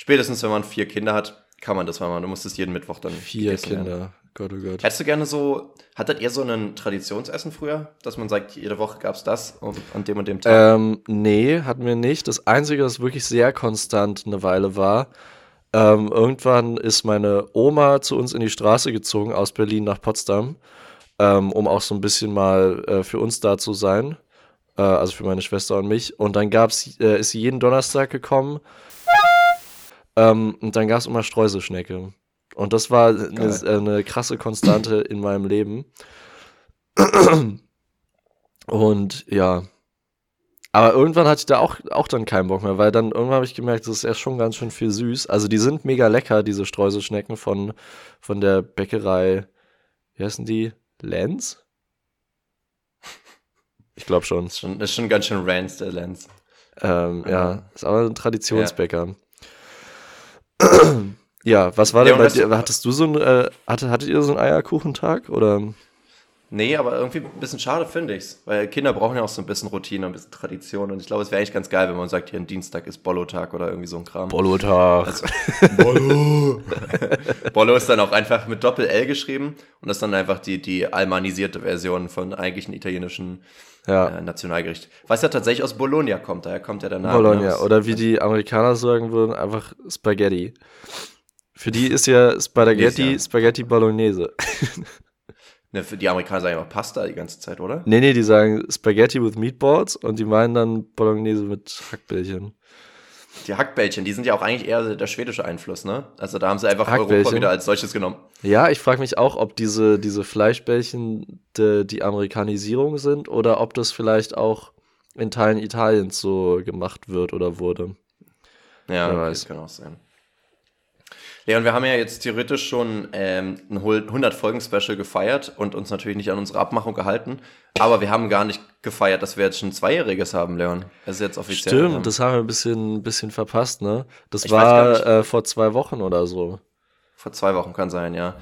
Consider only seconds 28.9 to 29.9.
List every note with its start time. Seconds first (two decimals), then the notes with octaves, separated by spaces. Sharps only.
29.08 F5
29.14 G#5
29.19 D#6
29.24 F5